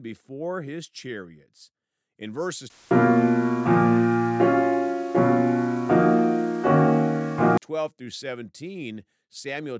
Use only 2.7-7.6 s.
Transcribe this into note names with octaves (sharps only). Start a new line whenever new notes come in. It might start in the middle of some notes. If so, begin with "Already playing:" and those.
B2 F#3 A#3 F4
A#2 F3 A#3
F#3 C#4 F4
B2 F#3 C#4 F4
F3 A#3 D#4 F#4
D#3 A#3 C#4 F#4
A#2 F3 A#3 D#4 F#4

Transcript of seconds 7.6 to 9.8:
12 through 17, Samuel